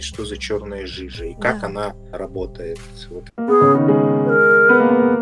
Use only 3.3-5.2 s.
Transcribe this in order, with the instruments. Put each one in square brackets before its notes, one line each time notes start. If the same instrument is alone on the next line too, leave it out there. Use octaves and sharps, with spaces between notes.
[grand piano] A#3
[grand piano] B3 [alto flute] G#4
[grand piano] C#3 C#4
D#3 D#4
G#3 G#4
[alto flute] B4
A#4
[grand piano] B3 B4
A#3 A#4
B3 B4
A#3 A#4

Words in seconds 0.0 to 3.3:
и что за черная жижа и как да. она работает. Вот